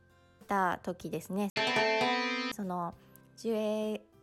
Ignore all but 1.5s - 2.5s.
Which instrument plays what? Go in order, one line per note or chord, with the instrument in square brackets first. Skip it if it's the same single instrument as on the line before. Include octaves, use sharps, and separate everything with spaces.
[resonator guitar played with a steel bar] A3 [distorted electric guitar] C4
[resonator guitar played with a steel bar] B3
A3
B3